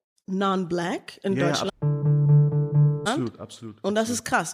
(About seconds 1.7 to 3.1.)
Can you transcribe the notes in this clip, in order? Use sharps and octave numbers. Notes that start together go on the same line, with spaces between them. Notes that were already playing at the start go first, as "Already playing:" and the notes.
D3
D3
D3
D3
D3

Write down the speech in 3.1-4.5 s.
Ja, absolut, absolut. Und das absolut. ist krass.